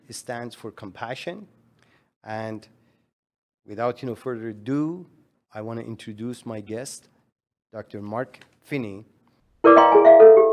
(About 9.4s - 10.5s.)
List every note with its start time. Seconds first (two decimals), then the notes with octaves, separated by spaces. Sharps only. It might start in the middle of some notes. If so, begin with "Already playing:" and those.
9.64 E4 A#4 B4 D5 D6
9.76 D#5 F5 G5 A#5 C6
9.92 G#4 G#5
10.05 E5 F5
10.20 A4
10.37 G4